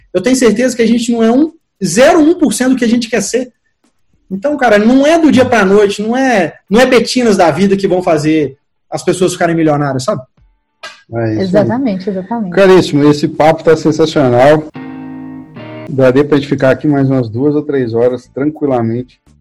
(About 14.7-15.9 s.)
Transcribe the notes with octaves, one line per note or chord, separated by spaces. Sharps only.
G2 D#3 C4 D#4 A#4
A#2 G3 A#3 D#4